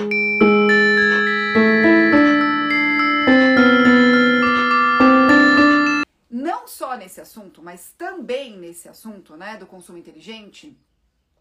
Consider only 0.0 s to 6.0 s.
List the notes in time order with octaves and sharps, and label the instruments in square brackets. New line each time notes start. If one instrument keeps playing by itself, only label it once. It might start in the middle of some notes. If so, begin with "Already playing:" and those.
Already playing: [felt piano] G#3
[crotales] D7
[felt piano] G#3 [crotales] E6
[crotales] A6
G#6
B6
[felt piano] A3 [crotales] B6
[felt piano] E4 [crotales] B6
[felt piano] D4 [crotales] E6
[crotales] E6
C7
E6
[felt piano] C4 [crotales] A6
[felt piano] B3 [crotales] F6
[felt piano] B3 [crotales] A6
[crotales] F6
D6
D6
[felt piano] C4 [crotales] D6
[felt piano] D4 [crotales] A6
[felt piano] D4 [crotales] D6
[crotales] E7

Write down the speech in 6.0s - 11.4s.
não só nesse assunto, mas também nesse assunto, né, do consumo inteligente,